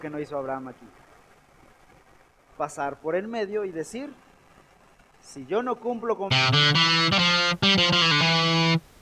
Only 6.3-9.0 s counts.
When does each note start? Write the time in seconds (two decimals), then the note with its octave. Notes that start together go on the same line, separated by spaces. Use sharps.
6.31 C3
6.53 D3
6.75 E3
7.12 G3
7.19 F3
7.63 G3
7.78 F3
7.93 F3
8.02 E3
8.11 D3
8.21 E3